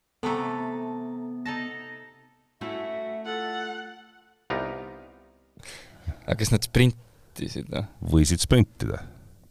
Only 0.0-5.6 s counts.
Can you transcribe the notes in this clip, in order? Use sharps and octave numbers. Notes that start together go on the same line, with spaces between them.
C3 E3 A3 B3 A4 A5 A#5
D#4 A4 A5 A#6
A3 C#4 E4 F#4 E5
F4 A4 F#5
C2 B3 D#4 F4 G4 A#5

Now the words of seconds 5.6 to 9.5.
aga kas nad sprintisid või? võisid sprintida.